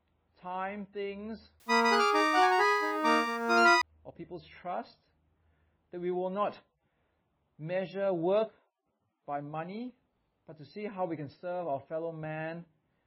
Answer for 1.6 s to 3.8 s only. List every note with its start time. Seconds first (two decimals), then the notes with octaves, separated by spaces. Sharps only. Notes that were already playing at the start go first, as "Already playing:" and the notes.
1.69 A#3 B5 D#6
1.84 B5 D#6
1.92 G#4 F#6
1.99 D6 F6
2.14 D#4 A#5 D6
2.34 F#4 F#5
2.42 G#5
2.51 A#5
2.59 G#4 G#5 B5
2.82 D#4
3.04 A#3 A#5 D6
3.27 A#3
3.49 F4 D#6
3.57 F6
3.65 B5 D#6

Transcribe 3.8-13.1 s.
or people's trust, that we will not measure work by money, but to see how we can serve our fellow man,